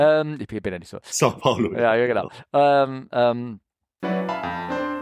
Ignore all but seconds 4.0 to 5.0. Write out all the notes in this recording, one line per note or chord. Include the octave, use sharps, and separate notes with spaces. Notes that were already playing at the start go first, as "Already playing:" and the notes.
F#3 C#4 E4 B4 D5 F#5
E5 F5 G#5 A5 B5
F2
C4 D4 C5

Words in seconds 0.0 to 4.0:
ähm, ich bin ja nicht so. Sao Paulo. Ja, ja genau. Ähm, ähm,